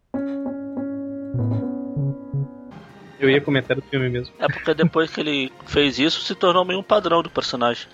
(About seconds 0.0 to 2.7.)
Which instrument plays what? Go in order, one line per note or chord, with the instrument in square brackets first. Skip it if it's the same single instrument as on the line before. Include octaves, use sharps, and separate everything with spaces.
[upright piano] C#4
C#4
C#4
[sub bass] B2
[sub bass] A2 [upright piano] B3
[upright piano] C#4
B3
[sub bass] D3
C#3
C#3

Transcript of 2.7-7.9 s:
Eu ia comentar do filme mesmo. É porque depois que ele fez isso, se tornou meio um padrão do personagem.